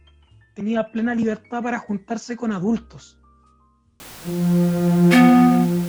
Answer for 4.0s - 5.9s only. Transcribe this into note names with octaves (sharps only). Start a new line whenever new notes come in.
F3
B3